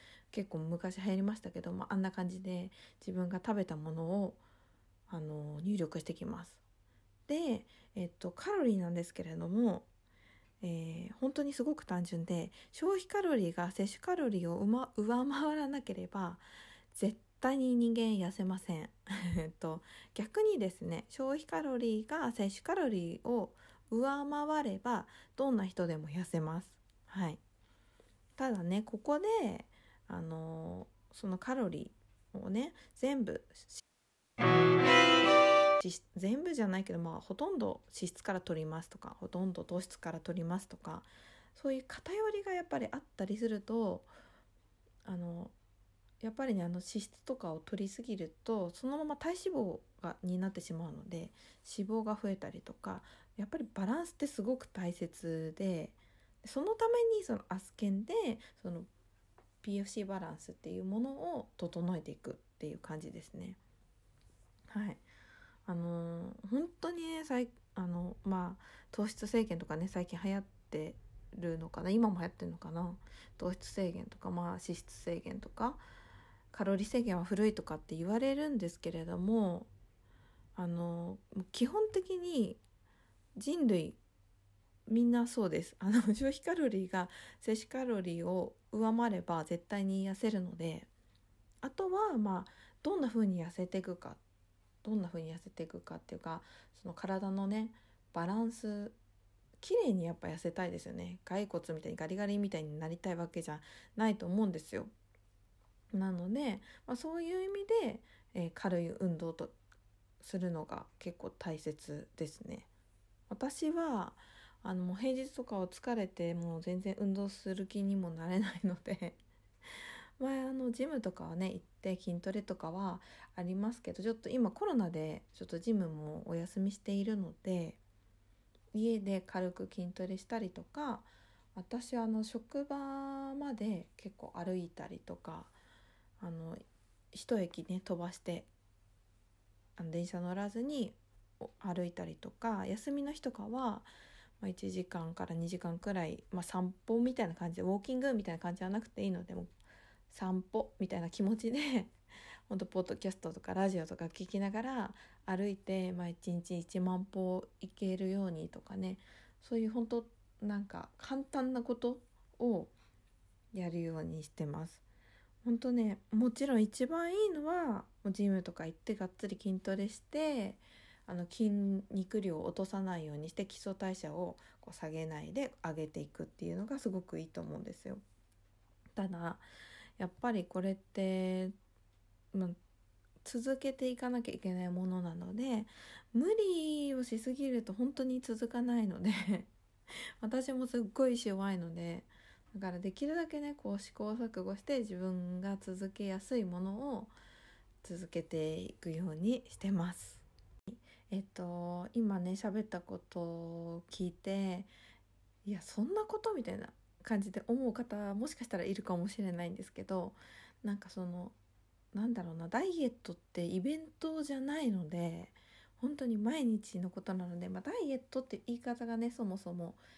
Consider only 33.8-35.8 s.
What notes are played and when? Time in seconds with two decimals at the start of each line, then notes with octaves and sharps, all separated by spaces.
34.38 B2 E3 F#3
34.82 C4 E4 F4 B4
35.24 G4 D5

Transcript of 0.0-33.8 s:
結構昔流行りましたけど、まあ、あんな感じで自分が食べたものをあの入力してきます。で、えっと、カロリーなんですけれども、えー、本当にすごく単純で消費カロリーが摂取カロリーを、ま、上回らなければ絶対に人間痩せません。と逆にですね消費カロリーが摂取カロリーを上回ればどんな人でも痩せます。はい、ただねここであのそのカロリーをね全部